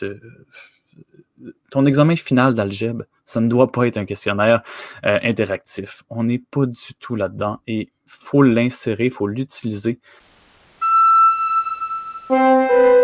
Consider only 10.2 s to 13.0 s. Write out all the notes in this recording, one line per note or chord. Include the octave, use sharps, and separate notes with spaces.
E6
C4 C5
B4